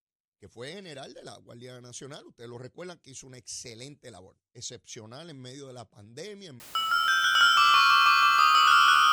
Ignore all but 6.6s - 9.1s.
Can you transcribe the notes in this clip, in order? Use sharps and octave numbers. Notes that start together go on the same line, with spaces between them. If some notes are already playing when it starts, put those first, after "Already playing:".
E6
F6
G6
F#6
E6
F6
D6
C#6
D6
D6
D6
D#6
E6
F#6
F6
F#6